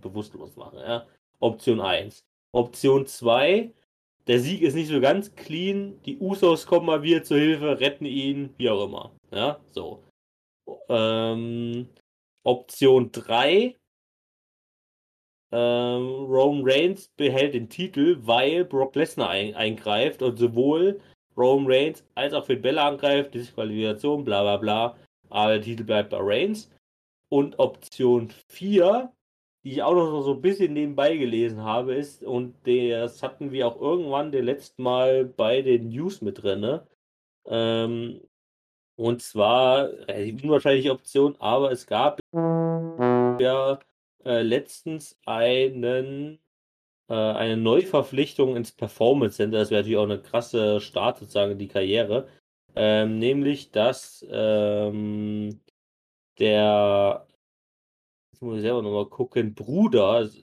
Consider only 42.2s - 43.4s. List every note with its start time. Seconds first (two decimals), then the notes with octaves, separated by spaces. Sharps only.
42.35 E3
42.99 B2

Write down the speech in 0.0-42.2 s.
bewusstlos machen, ja. Option 1. Option 2, der Sieg ist nicht so ganz clean, die Usos kommen mal wieder zur Hilfe, retten ihn, wie auch immer, ja, so. Ähm, Option 3, ähm, Roman Reigns behält den Titel, weil Brock Lesnar ein, eingreift und sowohl Roman Reigns als auch Finn Bella angreift, Disqualifikation, bla bla bla. Aber der Titel bleibt bei Reigns. Und Option 4, die ich auch noch so ein bisschen nebenbei gelesen habe, ist, und das hatten wir auch irgendwann den letzten Mal bei den News mit drin, ne? Ähm, und zwar, relativ unwahrscheinliche Option, aber es gab